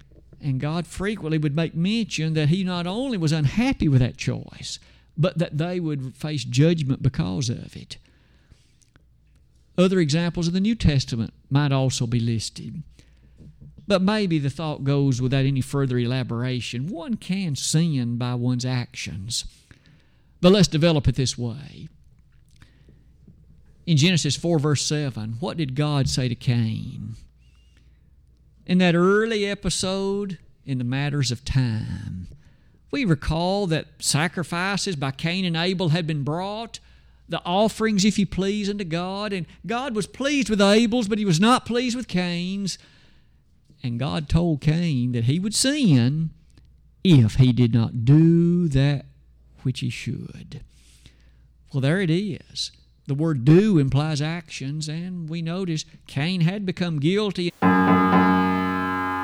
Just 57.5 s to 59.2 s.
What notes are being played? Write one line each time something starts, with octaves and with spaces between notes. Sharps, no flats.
F#2
F#2
F#2